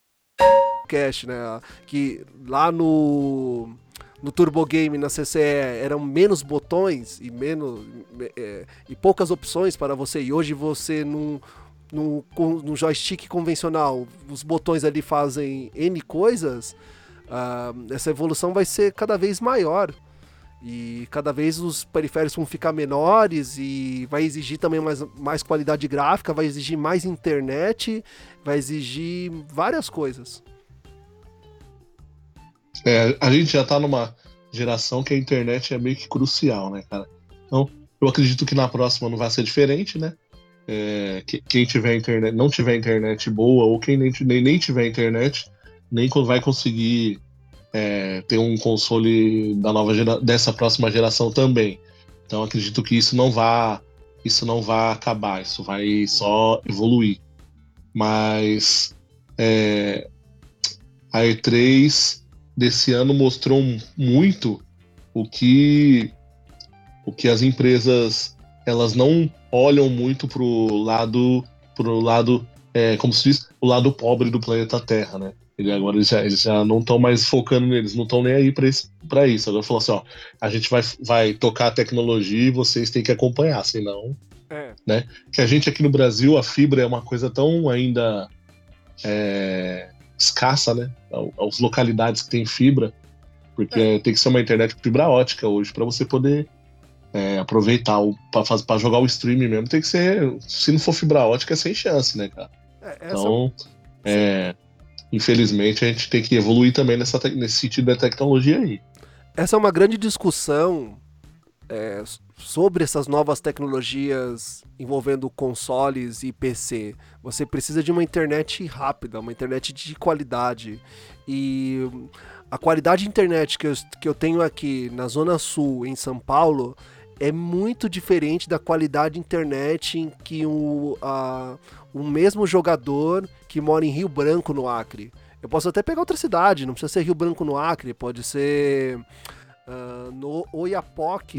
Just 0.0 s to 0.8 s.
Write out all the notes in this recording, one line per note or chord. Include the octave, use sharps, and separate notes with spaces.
C#5 A#5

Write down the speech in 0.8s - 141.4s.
cast, né? Que lá no, no Turbo Game, na CCE, eram menos botões e menos é, e poucas opções para você. E hoje você no, no, no joystick convencional, os botões ali fazem N coisas. Uh, essa evolução vai ser cada vez maior. E cada vez os periféricos vão ficar menores e vai exigir também mais, mais qualidade gráfica, vai exigir mais internet, vai exigir várias coisas. É, a gente já tá numa geração que a internet é meio que crucial, né, cara? Então, eu acredito que na próxima não vai ser diferente, né? É, quem tiver internet, não tiver internet boa, ou quem nem, nem, nem tiver internet, nem vai conseguir é, ter um console da nova gera, dessa próxima geração também. Então acredito que isso não vá isso não vai acabar, isso vai só evoluir. Mas é, a E3 desse ano mostrou muito o que o que as empresas elas não olham muito pro lado pro lado é, como se diz o lado pobre do planeta Terra, né? Agora eles já, eles já não estão mais focando neles, não estão nem aí para isso, isso. Agora falou assim, ó, a gente vai, vai tocar a tecnologia e vocês têm que acompanhar, senão. É. Né? Que a gente aqui no Brasil, a fibra é uma coisa tão ainda é, escassa, né? As localidades que tem fibra, porque é. tem que ser uma internet fibra ótica hoje para você poder é, aproveitar para jogar o streaming mesmo. Tem que ser, se não for fibra ótica, é sem chance, né, cara? É, então, é, infelizmente, a gente tem que evoluir também nessa, nesse sentido da tecnologia aí. Essa é uma grande discussão é, sobre essas novas tecnologias envolvendo consoles e PC. Você precisa de uma internet rápida, uma internet de qualidade. E a qualidade de internet que eu, que eu tenho aqui na Zona Sul, em São Paulo, é muito diferente da qualidade de internet em que o, a, o mesmo jogador que mora em Rio Branco, no Acre. Eu posso até pegar outra cidade, não precisa ser Rio Branco, no Acre, pode ser uh, no Oiapoque.